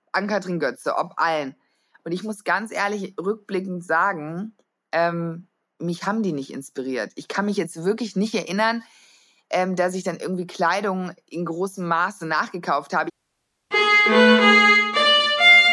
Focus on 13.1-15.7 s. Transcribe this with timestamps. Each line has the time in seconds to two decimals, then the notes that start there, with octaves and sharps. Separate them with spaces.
13.72 G#4
14.08 A3 B4
14.40 G#4
14.94 D5
15.39 F5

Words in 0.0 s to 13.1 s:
Ann-Kathrin Götze, ob allen. Und ich muss ganz ehrlich rückblickend sagen, ähm, mich haben die nicht inspiriert. Ich kann mich jetzt wirklich nicht erinnern, ähm, dass ich dann irgendwie Kleidung in großem Maße nachgekauft habe.